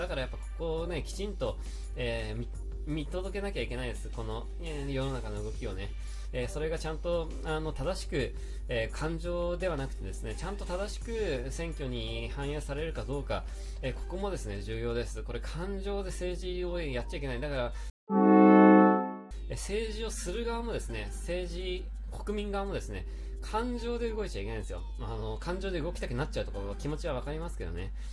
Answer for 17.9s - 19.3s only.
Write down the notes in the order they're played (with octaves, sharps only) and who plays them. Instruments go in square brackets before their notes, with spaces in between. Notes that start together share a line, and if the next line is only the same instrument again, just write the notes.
[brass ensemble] G3 C4 D#4 F#4 A4